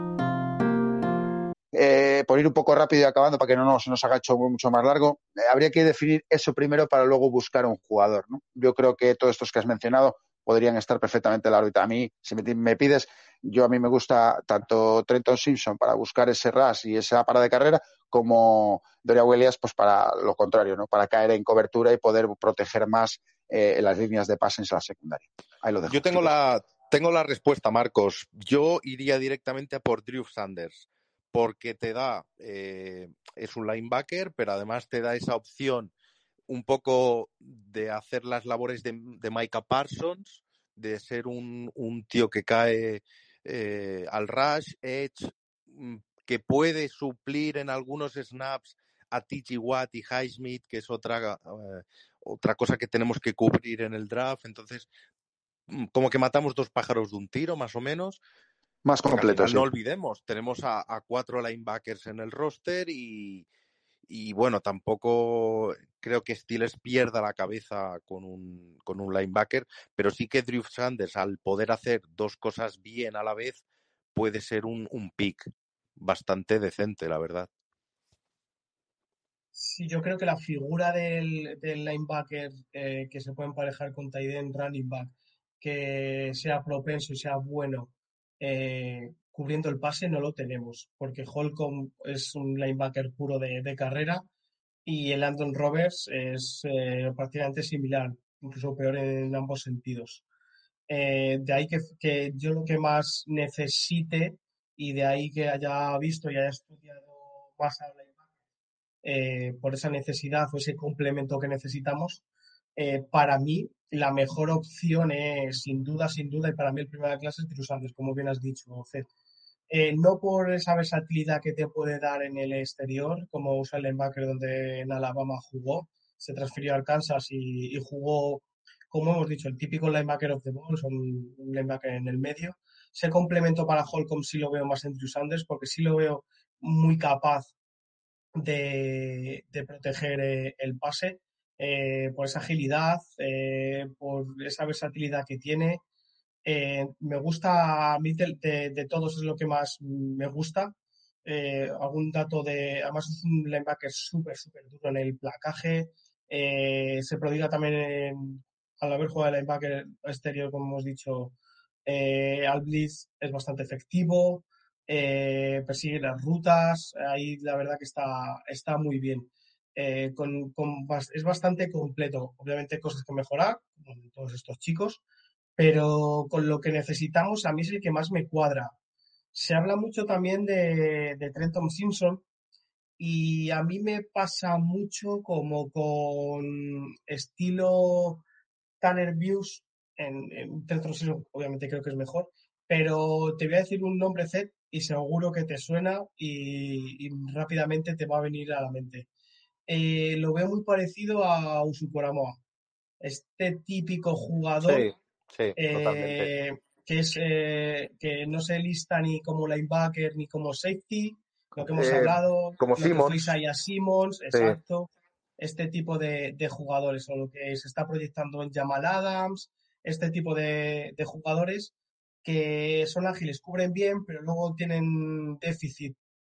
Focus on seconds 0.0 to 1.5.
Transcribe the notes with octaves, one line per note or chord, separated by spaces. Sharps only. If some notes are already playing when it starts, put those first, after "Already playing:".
Already playing: F3 D#4
C3 F4
A#3 G4
F3 F4